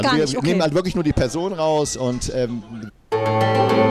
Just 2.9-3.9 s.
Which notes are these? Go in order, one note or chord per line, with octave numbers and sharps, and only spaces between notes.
A2 A4
A2
G3
C4 G4
A2 A4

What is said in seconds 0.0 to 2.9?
Ach, gar also wir nicht, okay. nehmen halt wirklich nur die Person raus und ähm,